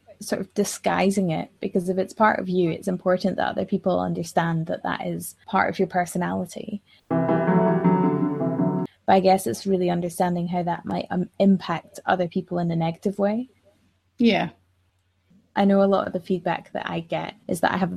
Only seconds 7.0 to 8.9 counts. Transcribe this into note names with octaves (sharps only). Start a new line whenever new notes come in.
C3 E3
E3 G3
F#3 A3
E3 G3
D3 F#3
D3
D3
C3 E3
D3 F#3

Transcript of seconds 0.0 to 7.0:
sort of disguising it because if it's part of you, it's important that other people understand that that is part of your personality.